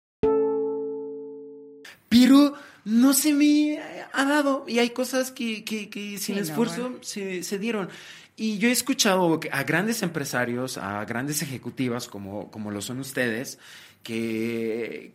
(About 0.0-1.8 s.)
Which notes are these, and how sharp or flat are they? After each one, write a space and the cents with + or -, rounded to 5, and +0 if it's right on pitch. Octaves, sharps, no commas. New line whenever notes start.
C#4 +0 A4 +0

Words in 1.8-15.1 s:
Pero no se me ha dado. Y hay cosas que, que, que sin Sí, no, esfuerzo bueno. se, se dieron. Y yo he escuchado a grandes empresarios, a grandes ejecutivas como, como lo son ustedes, que,